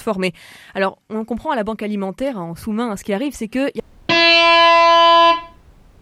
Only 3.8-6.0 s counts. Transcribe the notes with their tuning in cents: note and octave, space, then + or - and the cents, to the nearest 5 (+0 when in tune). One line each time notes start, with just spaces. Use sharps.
E4 +35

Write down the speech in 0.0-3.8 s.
former. Alors, on comprend à la banque alimentaire, en sous-main, ce qui arrive, c'est qu'il y